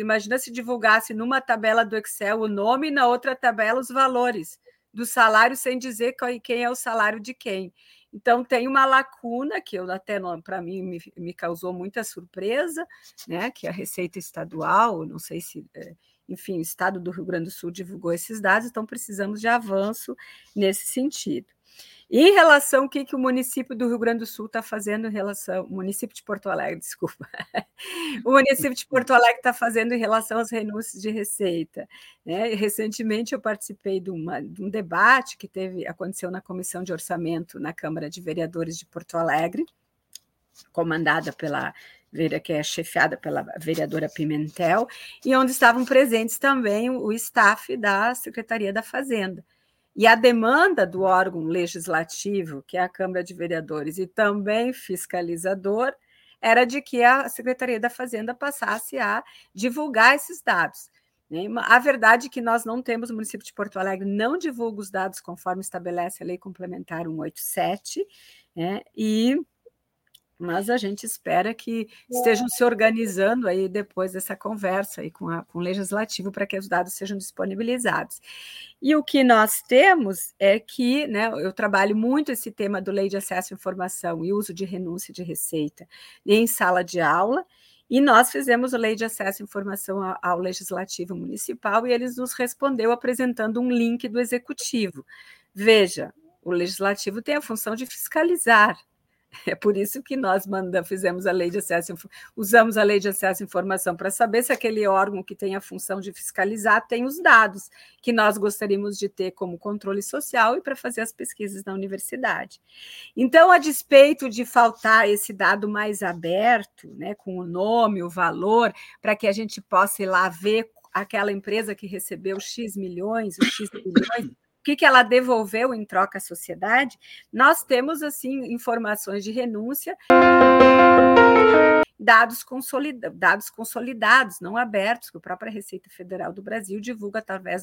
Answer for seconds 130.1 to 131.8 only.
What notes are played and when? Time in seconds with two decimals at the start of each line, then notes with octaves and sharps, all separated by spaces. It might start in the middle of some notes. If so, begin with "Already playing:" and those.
Already playing: C4 F4
130.22 F4
130.41 C4
130.60 C4
130.79 F4
130.98 C4
131.16 A#4
131.36 A4
131.54 D#4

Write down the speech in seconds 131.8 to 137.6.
dados, consolida dados consolidados, não abertos, que a própria Receita Federal do Brasil divulga através